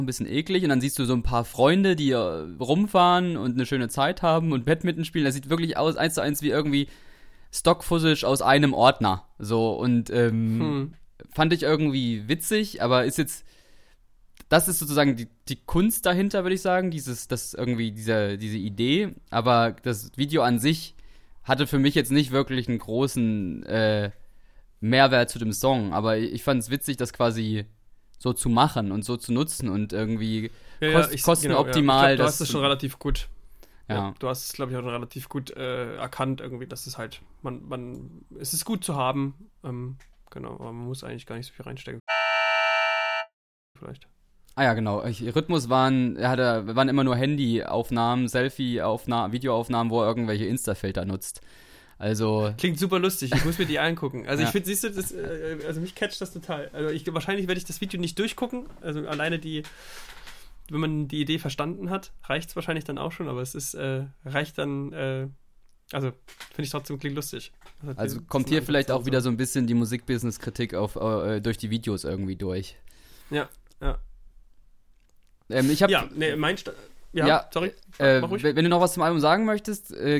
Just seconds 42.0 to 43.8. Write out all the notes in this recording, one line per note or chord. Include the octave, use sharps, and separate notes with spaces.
E5 G5 A5 A#5 F#6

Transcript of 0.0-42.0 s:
ein bisschen eklig. Und dann siehst du so ein paar Freunde, die rumfahren und eine schöne Zeit haben und Badminton spielen. Das sieht wirklich aus, eins zu eins wie irgendwie Stock-Footage aus einem Ordner. So, und ähm, hm. fand ich irgendwie witzig, aber ist jetzt, das ist sozusagen die, die Kunst dahinter, würde ich sagen, dieses, das irgendwie, dieser, diese Idee. Aber das Video an sich hatte für mich jetzt nicht wirklich einen großen, äh, Mehrwert zu dem Song. Aber ich fand es witzig, das quasi so zu machen und so zu nutzen und irgendwie ja, kost ja, ich, kostenoptimal. Genau, ja. du hast es schon relativ gut. Ja. ja du hast es, glaube ich, auch relativ gut äh, erkannt, irgendwie, dass es halt, man, man, es ist gut zu haben. Ähm, genau, aber man muss eigentlich gar nicht so viel reinstecken,